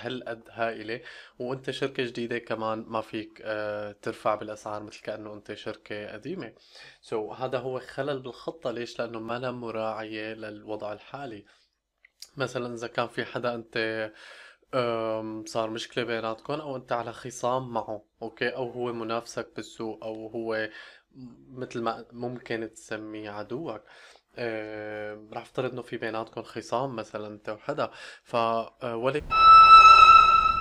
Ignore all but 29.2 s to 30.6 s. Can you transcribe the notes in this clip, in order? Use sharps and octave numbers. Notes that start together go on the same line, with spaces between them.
E6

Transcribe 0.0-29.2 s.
هالقد هائلة. وأنت شركة جديدة كمان ما فيك ترفع بالأسعار مثل كأنه أنت شركة قديمة. سو so, هذا هو خلل بالخطة. ليش؟ لأنه ما لها مراعية للوضع الحالي. مثلا إذا كان في حدا أنت صار مشكلة بيناتكم أو أنت على خصام معه أوكي؟ أو هو منافسك بالسوق أو هو مثل ما ممكن تسميه عدوك. أه رح افترض إنه في بيناتكم خصام مثلا أنت وحدا ف آه، ولا